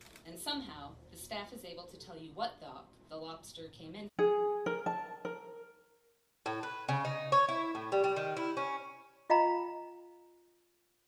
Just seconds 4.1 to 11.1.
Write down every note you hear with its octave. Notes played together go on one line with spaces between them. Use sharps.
G#4
A#4
A5
A#4
A2
B4
C#3
D#4
C#5
E4
A2
G3
G3
D#3
E4
C#4
F4 D#5 F5 G5 A#5 B5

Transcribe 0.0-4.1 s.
And somehow, the staff is able to tell you what dock the lobster came in